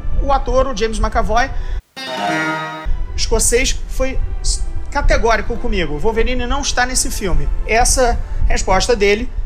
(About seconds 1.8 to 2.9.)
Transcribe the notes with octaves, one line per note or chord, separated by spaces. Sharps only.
C4
B2
G2
D#3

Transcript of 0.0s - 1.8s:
o ator, o James McAvoy,